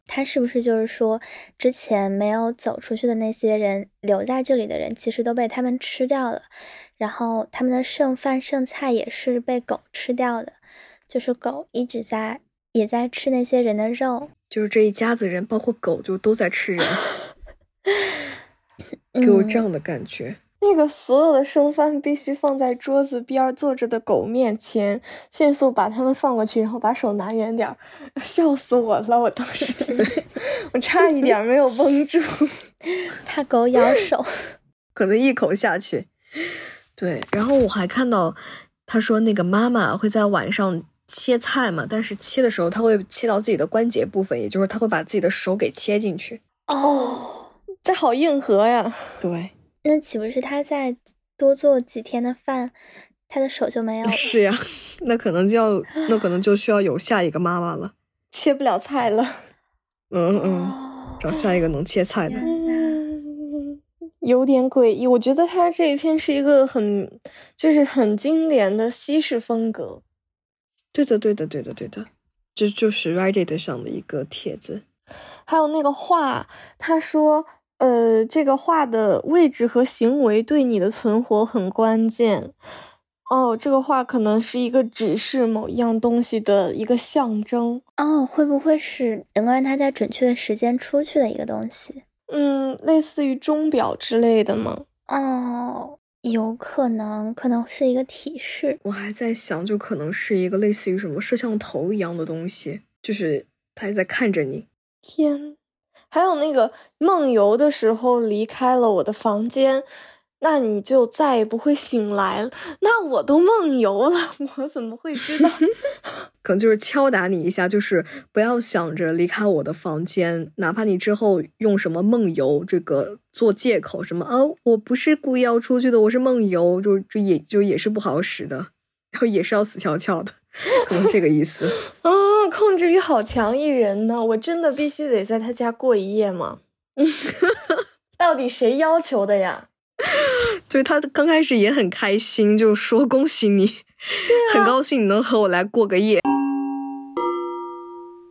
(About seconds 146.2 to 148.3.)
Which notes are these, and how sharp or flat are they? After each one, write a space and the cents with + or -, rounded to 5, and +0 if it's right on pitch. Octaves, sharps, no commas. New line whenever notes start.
C#4 +0 G5 +30
F4 +0 A#5 +25